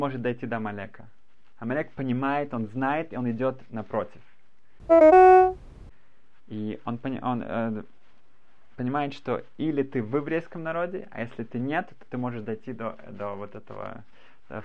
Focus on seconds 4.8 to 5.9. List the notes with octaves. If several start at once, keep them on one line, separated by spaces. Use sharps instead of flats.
E4
D#4
F#4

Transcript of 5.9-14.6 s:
И он, он э, понимает, что или ты в еврейском народе, а если ты нет, то ты можешь дойти до, до вот этого, в